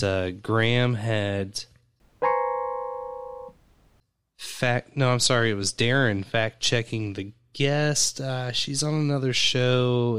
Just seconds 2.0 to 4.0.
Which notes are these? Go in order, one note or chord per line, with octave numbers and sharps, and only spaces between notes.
B4 C5 G#5 A#5 C6 C#6